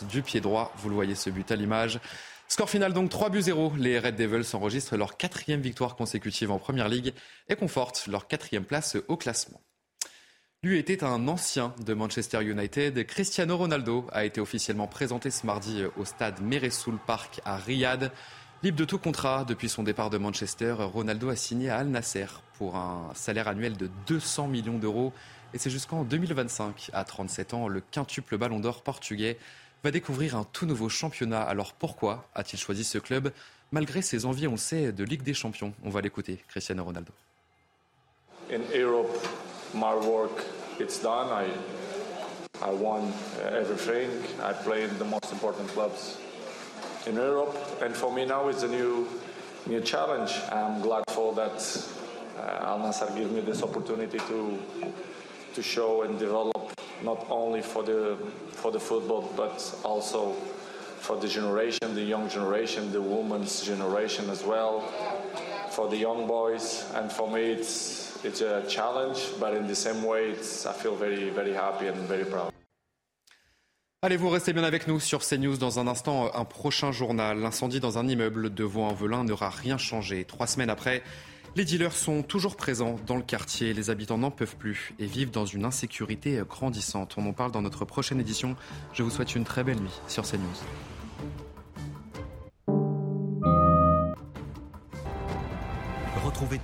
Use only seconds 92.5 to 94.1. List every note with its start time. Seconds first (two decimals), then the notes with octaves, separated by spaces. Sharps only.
92.68 D3 G3 G#3
93.43 E2 E3 C4 D#5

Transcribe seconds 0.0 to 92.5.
du pied droit. Vous le voyez ce but à l'image. Score final donc 3 buts 0. Les Red Devils enregistrent leur quatrième victoire consécutive en Première Ligue et confortent leur quatrième place au classement. Lui était un ancien de Manchester United. Cristiano Ronaldo a été officiellement présenté ce mardi au stade Meresoul Park à Riyad. Libre de tout contrat depuis son départ de Manchester, Ronaldo a signé à Al Nasser pour un salaire annuel de 200 millions d'euros. Et c'est jusqu'en 2025, à 37 ans, le quintuple ballon d'or portugais va découvrir un tout nouveau championnat. Alors pourquoi a-t-il choisi ce club malgré ses envies, on le sait, de Ligue des Champions? On va l'écouter, Cristiano Ronaldo. In Europe, my work it's done. I I won everything. I played the most important clubs in Europe, and for me now it's a new new challenge. I'm glad for that. Uh, Al Nassr gave me this opportunity to to show and develop not only for the for the football but also for the generation, the young generation, the women's generation as well, for the young boys, and for me it's it's a challenge, but in the same way, it's, I feel very very happy and very proud. Allez, vous restez bien avec nous sur CNews. Dans un instant, un prochain journal. L'incendie dans un immeuble de Vaux-en-Velin n'aura rien changé. Trois semaines après, les dealers sont toujours présents dans le quartier. Les habitants n'en peuvent plus et vivent dans une insécurité grandissante. On en parle dans notre prochaine édition. Je vous souhaite une très belle nuit sur CNews.